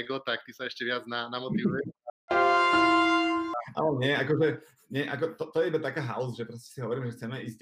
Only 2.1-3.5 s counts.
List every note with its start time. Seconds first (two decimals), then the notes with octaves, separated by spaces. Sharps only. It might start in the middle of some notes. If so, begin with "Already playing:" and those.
2.31 F4 G4 C5 F5 C6
2.73 E4 F6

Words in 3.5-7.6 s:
Ale nie, akože, nie, ako, to, to, je iba taká house, že proste si hovorím, že chceme ísť